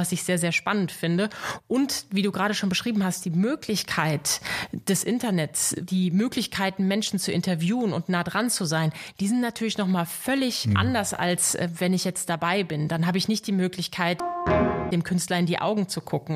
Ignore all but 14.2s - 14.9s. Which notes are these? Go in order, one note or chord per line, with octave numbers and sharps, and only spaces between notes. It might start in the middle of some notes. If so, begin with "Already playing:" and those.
Already playing: F4
E2 B2 G#3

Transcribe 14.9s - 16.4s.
dem Künstler in die Augen zu gucken.